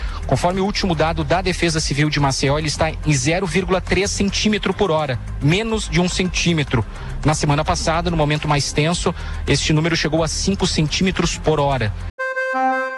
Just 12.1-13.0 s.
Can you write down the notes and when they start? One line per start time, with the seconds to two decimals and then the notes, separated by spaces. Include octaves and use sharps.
12.19 C5
12.36 C5
12.54 C4
12.71 C5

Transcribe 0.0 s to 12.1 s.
conforme o último dado da Defesa Civil de Maceió, ele está em 0,3 centímetro por hora, menos de um centímetro. Na semana passada, no momento mais tenso, este número chegou a 5 centímetros por hora.